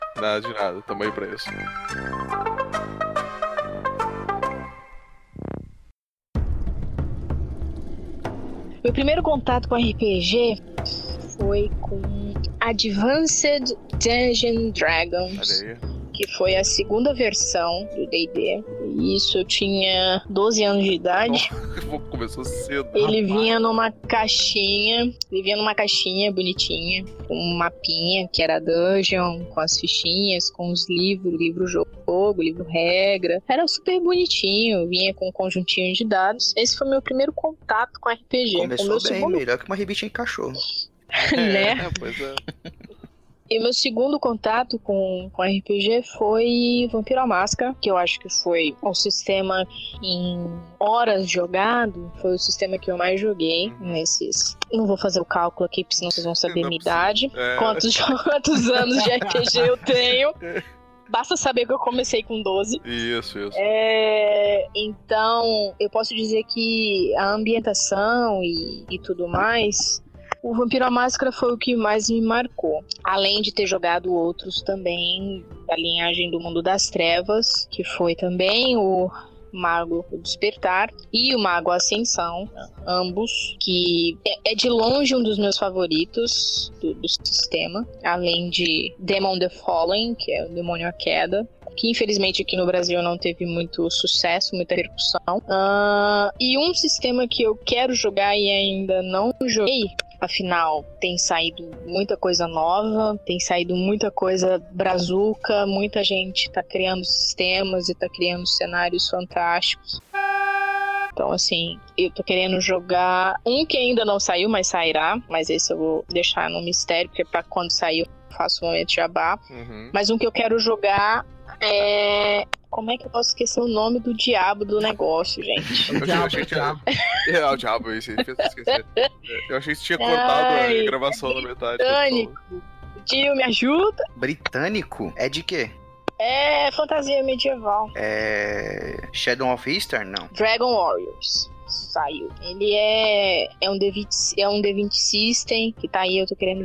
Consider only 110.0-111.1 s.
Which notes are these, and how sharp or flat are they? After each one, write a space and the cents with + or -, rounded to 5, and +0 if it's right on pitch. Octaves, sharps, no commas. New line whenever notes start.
G4 +5 G5 +40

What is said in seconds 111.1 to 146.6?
Então, assim, eu tô querendo jogar um que ainda não saiu, mas sairá. Mas esse eu vou deixar no mistério, porque pra quando sair faço o momento de jabá. Uhum. Mas um que eu quero jogar é. Como é que eu posso esquecer o nome do diabo do negócio, gente? Eu achei, eu achei que tinha... É, o diabo, isso aí, fez eu esquecer. Eu achei que você tinha cortado Ai, a gravação na metade. britânico. Tio, me ajuda? Britânico? É de quê? É fantasia medieval. É. Shadow of Eastern? Não. Dragon Warriors. Saiu. Ele é, é um D20, é um D20 System, que tá aí, eu tô querendo